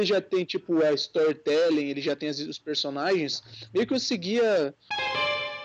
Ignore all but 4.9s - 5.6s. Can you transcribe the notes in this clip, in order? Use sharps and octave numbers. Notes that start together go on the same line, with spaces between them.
G#5
C5
C6
D5